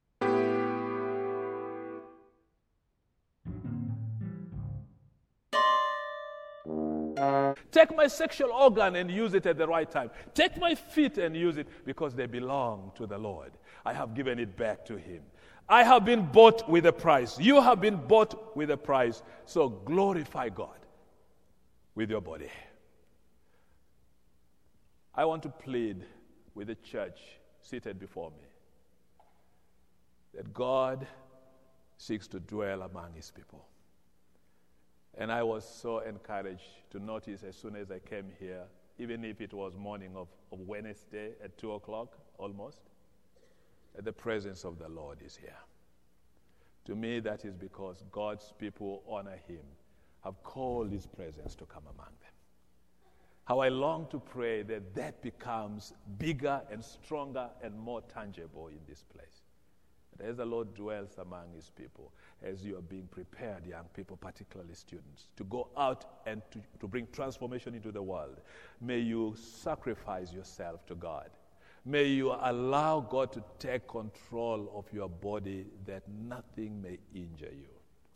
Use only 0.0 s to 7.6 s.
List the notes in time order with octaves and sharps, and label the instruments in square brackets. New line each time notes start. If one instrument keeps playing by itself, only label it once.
[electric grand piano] A2 B3 E4 G4
[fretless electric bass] G#1 E2 F#3 D4
A2 D3 A#3 C4
A2
E3 G3
G#1 C#2
[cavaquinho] D5 D#5 C6
[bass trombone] D#2
[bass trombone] C#3 [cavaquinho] F5